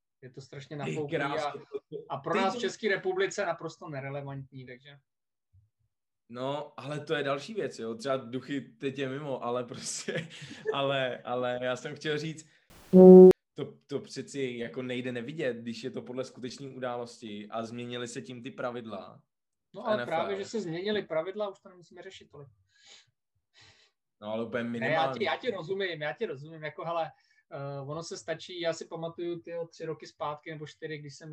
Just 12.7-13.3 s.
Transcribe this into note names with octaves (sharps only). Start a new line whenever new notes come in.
F#3